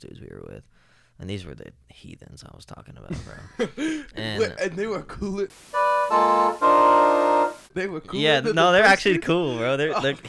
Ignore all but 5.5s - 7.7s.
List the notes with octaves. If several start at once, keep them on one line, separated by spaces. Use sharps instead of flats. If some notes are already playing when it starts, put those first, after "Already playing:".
B4 D5
G#3 A#3 F4 A4 A5 E6
D4 D#4 F4 A#4 C5